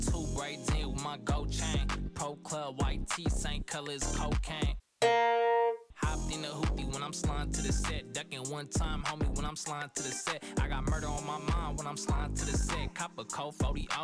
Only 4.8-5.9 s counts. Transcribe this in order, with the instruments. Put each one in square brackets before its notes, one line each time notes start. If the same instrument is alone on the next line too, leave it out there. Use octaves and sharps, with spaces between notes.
[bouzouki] A#3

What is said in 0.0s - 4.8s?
Two braids in with my gold chain. Pro club, white tee, same color as cocaine.